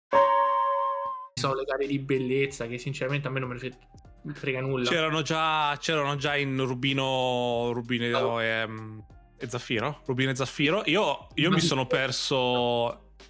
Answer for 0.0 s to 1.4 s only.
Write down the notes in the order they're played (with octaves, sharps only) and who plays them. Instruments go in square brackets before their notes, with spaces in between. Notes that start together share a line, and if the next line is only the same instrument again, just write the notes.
[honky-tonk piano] C#5 A#5 [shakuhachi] C6